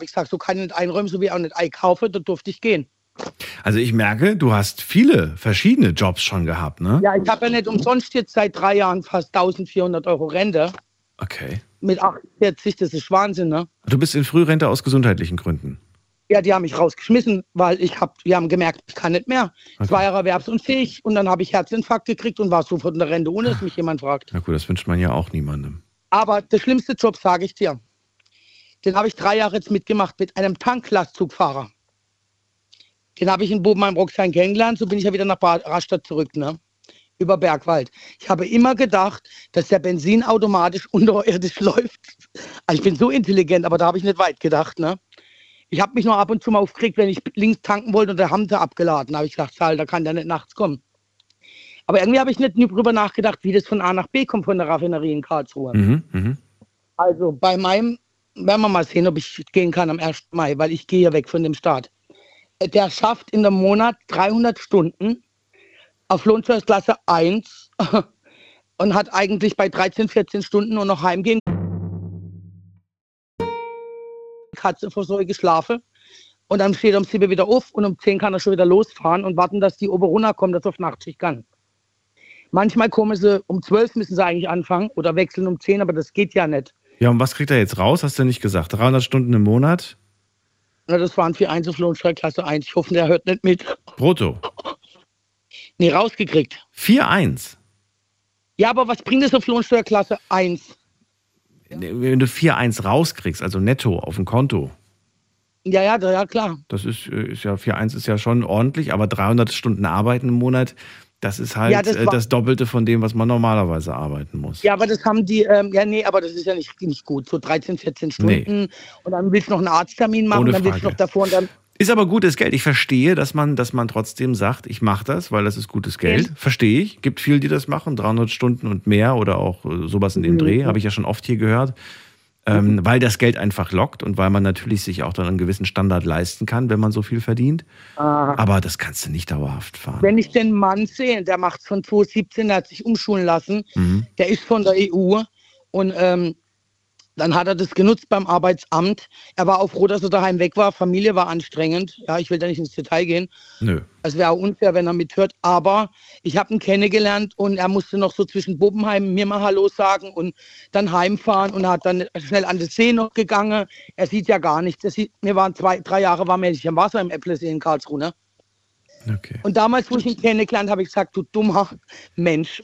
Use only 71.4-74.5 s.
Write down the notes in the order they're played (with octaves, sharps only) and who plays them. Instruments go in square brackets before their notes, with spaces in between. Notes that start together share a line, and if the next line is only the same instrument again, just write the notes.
[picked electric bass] G2 E3 F3
[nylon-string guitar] A#4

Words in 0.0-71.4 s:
ich gesagt, so kann ich nicht einräumen, so wie auch nicht einkaufen. Da durfte ich gehen. Also ich merke, du hast viele verschiedene Jobs schon gehabt, ne? Ja, ich habe ja nicht umsonst jetzt seit drei Jahren fast 1400 Euro Rente. Okay. Mit 48, das ist Wahnsinn, ne? Du bist in Frührente aus gesundheitlichen Gründen. Ja, die haben mich rausgeschmissen, weil ich hab, die haben gemerkt, ich kann nicht mehr. Ich war erwerbsunfähig und dann habe ich Herzinfarkt gekriegt und war sofort in der Rente, ohne dass mich jemand fragt. Na gut, das wünscht man ja auch niemandem. Aber der schlimmste Job, sage ich dir, den habe ich drei Jahre jetzt mitgemacht mit einem Tanklastzugfahrer. Den habe ich in Boben am Rockstein kennengelernt, so bin ich ja wieder nach Bad Rastatt zurück, ne? Über Bergwald. Ich habe immer gedacht, dass der Benzin automatisch unterirdisch läuft. Also ich bin so intelligent, aber da habe ich nicht weit gedacht, ne? Ich habe mich noch ab und zu mal aufgeregt, wenn ich links tanken wollte und der Hamter abgeladen. Da habe ich gedacht, da kann der nicht nachts kommen. Aber irgendwie habe ich nicht drüber nachgedacht, wie das von A nach B kommt von der Raffinerie in Karlsruhe. Mhm, mhm. Also bei meinem, werden wir mal sehen, ob ich gehen kann am 1. Mai, weil ich gehe ja weg von dem Staat. Der schafft in dem Monat 300 Stunden auf Lohnsteuerklasse 1 und hat eigentlich bei 13, 14 Stunden nur noch heimgehen,